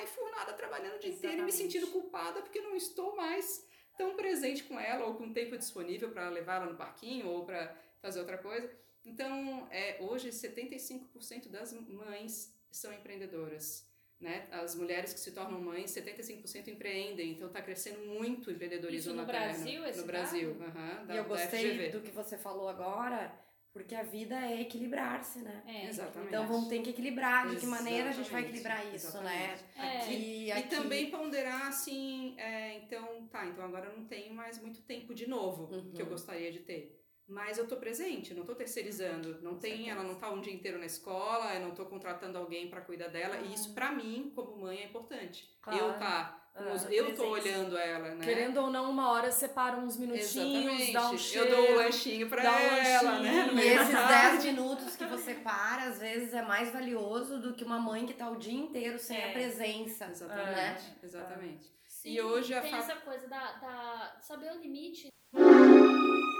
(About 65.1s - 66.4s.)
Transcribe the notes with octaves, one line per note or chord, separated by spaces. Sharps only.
C4 D4 F4 F#4 G#4
D#6